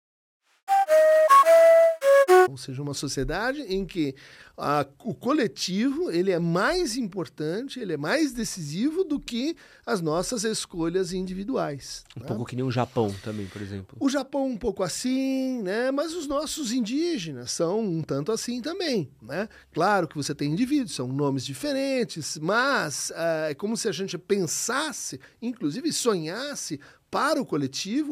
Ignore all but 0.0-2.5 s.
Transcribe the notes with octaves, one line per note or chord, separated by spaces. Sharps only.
G5
D#5
C#6
E5
C#5
F#4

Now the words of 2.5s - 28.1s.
ou seja, uma sociedade em que a, o coletivo ele é mais importante, ele é mais decisivo do que as nossas escolhas individuais. Um né? pouco que nem o Japão também, por exemplo. O Japão um pouco assim, né? Mas os nossos indígenas são um tanto assim também, né? Claro que você tem indivíduos, são nomes diferentes, mas uh, é como se a gente pensasse, inclusive sonhasse para o coletivo